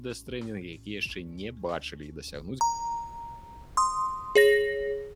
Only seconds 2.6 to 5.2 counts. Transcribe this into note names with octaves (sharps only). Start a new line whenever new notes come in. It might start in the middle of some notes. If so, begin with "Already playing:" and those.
A#5
C6 D#6
G#4 C#5 A#6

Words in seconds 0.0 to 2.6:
дэстрэнінг які яшчэ не бачылі і дасягнуць